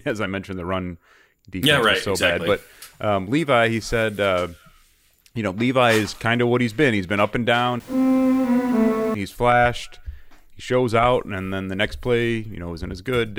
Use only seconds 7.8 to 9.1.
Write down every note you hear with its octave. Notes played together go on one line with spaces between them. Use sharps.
C4
B3
A3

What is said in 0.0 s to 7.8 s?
As I mentioned, the run defense Yeah, was so exactly. bad. But um, Levi, he said, uh, you know, Levi is kind of what he's been. He's been up and down.